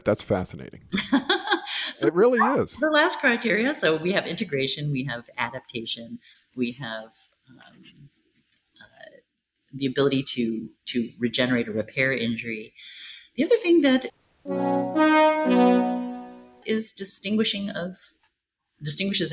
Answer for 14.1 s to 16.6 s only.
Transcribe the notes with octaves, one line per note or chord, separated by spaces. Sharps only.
B2 F#3 C#4
D#4
F#3 B3